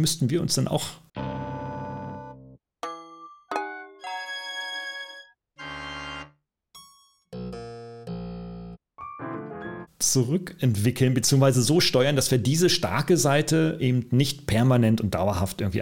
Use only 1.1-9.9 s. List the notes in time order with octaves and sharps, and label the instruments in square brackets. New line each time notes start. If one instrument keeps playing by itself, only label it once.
[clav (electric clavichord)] C2 [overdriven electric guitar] G2 C#3 [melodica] D4 B4
[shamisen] E3 [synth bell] D6
[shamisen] D#4 G#5 [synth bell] G4 [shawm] F#5
[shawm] C#5 [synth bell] F#5 A#5 [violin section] G#6
[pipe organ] D2 C#4 C6 F6 G6
[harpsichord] C#6
B1
A#2
A#1
[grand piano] C#6 D6
B2 D3 E3 C4 E4
D3 F3 A3
E2 G#3 G#4 F5
B1 F3 A3 G#6